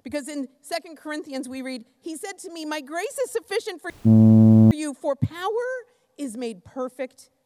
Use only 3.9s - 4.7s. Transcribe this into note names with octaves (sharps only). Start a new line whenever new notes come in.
A2